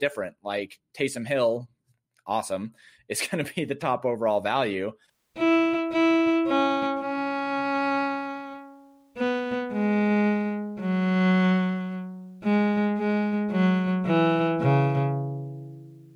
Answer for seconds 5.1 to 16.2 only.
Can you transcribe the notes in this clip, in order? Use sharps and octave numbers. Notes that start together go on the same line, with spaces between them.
E4
E4
C#4
C#4
B3
G#3
F#3
G#3
G#3
F#3
E3
C#3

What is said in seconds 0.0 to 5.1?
different. Like Taysom Hill, awesome, is going to be the top overall value.